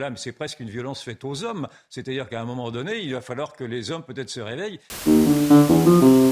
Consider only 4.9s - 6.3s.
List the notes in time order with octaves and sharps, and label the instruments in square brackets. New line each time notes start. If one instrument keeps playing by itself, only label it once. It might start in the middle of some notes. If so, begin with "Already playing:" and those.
[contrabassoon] D#2
D3
D3
E2
F3
C3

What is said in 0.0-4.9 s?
là, mais c'est presque une violence faite aux hommes. C'est-à-dire qu'à un moment donné, il va falloir que les hommes peut-être se réveillent